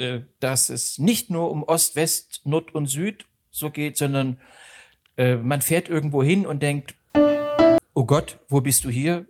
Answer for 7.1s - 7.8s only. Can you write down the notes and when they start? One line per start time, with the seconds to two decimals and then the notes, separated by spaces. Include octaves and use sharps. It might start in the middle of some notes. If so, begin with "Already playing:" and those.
7.15 D4
7.59 E4